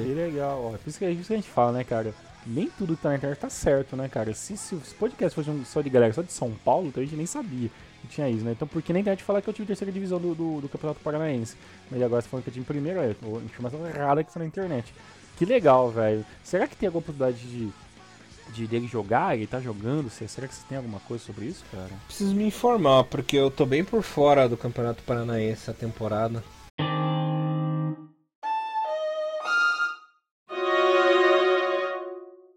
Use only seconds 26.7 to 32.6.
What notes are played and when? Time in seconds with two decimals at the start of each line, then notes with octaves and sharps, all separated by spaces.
26.79 D#3 C4 D4 G#4 D5
28.43 A5
28.87 D#5
29.43 D#6 F6
30.52 F4 F#4 C#5 D#5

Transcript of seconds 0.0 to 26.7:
Que legal, ó. Por isso que, é isso que a gente fala, né, cara? Nem tudo que tá na internet tá certo, né, cara? Se, se, se o podcast fosse um, só de galera, só de São Paulo, então a gente nem sabia que tinha isso, né? Então, porque na internet fala que eu tive terceira divisão do, do, do Campeonato Paranaense. Mas agora você falando que eu tive primeiro, é informação errada que está na internet. Que legal, velho. Será que tem alguma possibilidade de, de dele jogar? Ele tá jogando? Será que você tem alguma coisa sobre isso, cara? Preciso me informar, porque eu tô bem por fora do Campeonato Paranaense essa temporada.